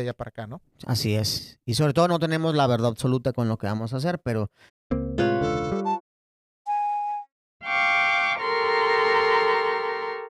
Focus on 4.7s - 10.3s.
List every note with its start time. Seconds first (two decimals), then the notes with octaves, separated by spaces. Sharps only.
4.91 C#2 A#3 C4
5.18 A2 C3 G#3 F4 B4 C#5
5.41 E1 C#2 D3 A4
5.72 G3
5.85 A5
6.67 G#5
7.65 F5 G5 C#6 D6
8.41 G4 A4 A#4 A#5 C6 C#6